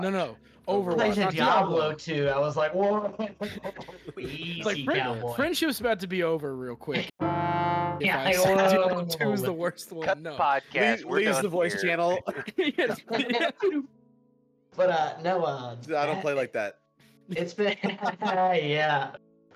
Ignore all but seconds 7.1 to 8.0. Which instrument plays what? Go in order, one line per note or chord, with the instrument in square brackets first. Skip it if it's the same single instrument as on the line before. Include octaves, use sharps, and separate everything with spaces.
[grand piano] G1 E4 [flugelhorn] F3